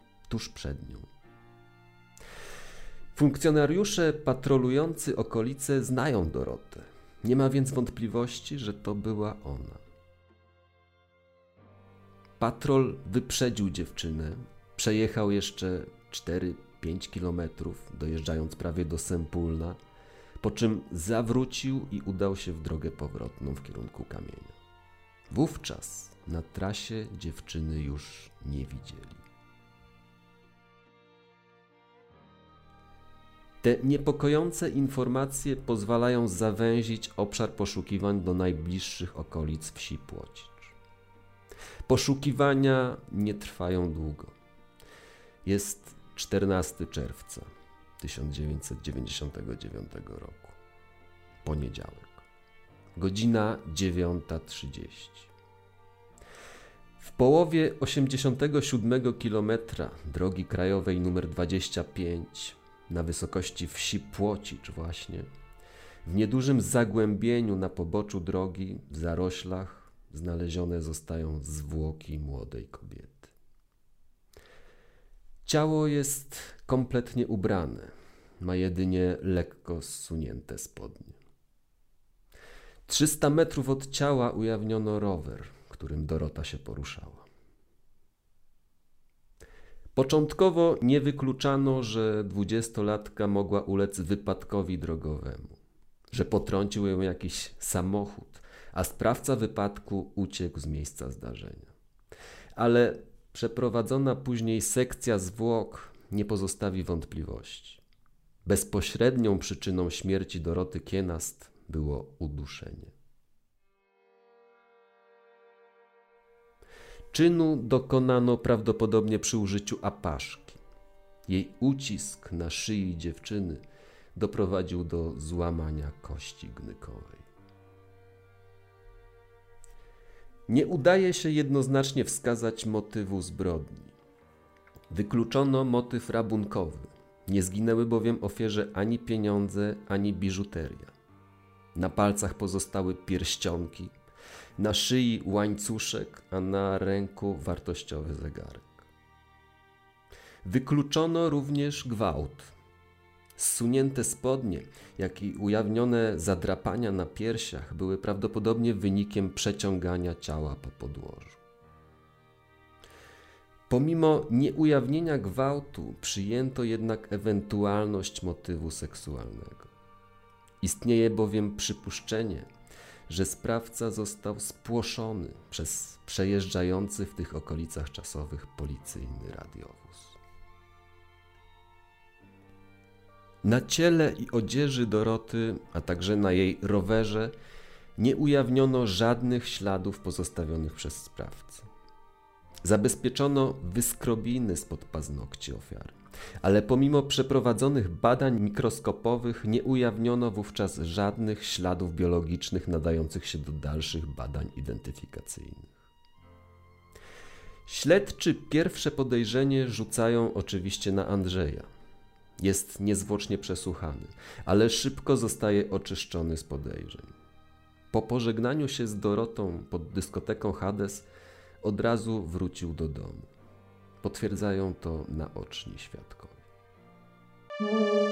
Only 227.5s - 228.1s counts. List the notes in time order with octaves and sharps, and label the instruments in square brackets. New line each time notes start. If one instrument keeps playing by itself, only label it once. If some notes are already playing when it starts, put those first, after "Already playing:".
Already playing: [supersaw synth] D5
[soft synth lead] G#3
A3
G#3